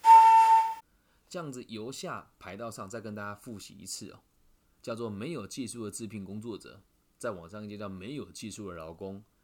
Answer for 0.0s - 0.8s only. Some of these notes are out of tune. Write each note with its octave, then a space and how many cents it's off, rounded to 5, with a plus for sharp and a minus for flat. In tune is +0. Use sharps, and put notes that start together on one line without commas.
A5 +35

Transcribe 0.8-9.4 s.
这样子由下排到上，再跟大家复习一次哦，叫做没有技术的自聘工作者，在网上就叫没有技术的劳工，